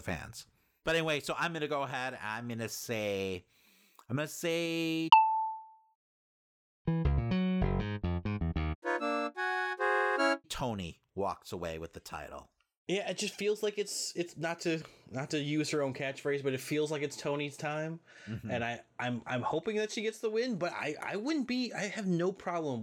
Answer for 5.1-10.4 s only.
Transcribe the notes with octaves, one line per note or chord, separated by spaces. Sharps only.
A5
E3
C#2
A#2
F#3
F#1
G#2
F2
G#2
E2
D#2
D#4 F4 B4 C#5
A#3 D4 E6
F#4 F#5 G#5
F#4 G#4 C5
C#4 E4 C#5 F6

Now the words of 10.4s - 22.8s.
Toni walks away with the title. Yeah, it just feels like it's it's not to not to use her own catchphrase, but it feels like it's Toni's time, Mhm. and I I'm I'm hoping that she gets the win. But I I wouldn't be I have no problem